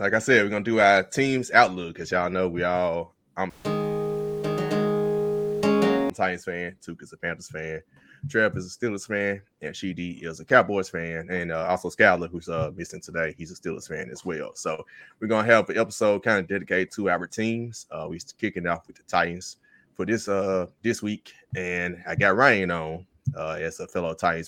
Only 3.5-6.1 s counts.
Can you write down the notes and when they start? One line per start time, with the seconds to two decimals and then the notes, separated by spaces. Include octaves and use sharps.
3.65 D#3 G#3
4.44 D#3 G#3
4.58 F#3
4.71 D#3 G#3
5.63 G#3 C#4
5.82 F#3 A#3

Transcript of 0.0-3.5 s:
Like I said, we're gonna do our team's outlook because y'all know we all I'm